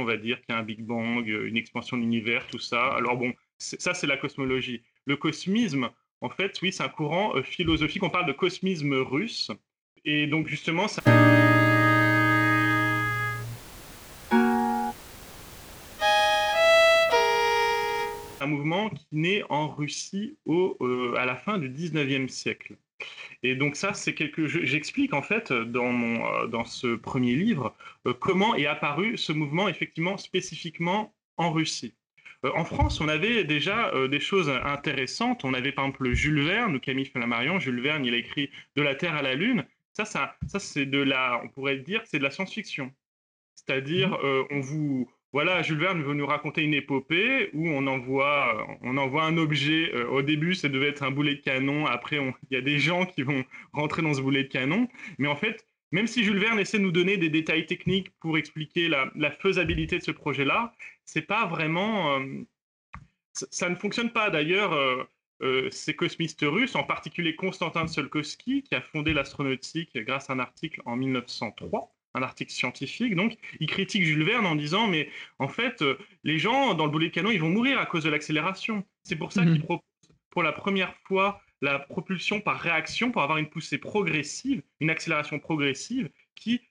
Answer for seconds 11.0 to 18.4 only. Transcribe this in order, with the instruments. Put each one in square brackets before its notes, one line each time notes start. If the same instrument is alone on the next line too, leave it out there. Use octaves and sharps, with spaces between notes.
[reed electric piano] A#2 [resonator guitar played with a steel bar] G3 D4 [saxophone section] D#4 [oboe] G#4
[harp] A#3 F#4 A#4 G#5
[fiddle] D#5 G#5
E5
G#4 A#4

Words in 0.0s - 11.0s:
va dire qu'il y a un Big Bang, une expansion de l'univers, tout ça. Alors bon, ça, c'est la cosmologie. Le cosmisme, en fait, oui, c'est un courant euh, philosophique. On parle de cosmisme russe. Et donc, justement, c'est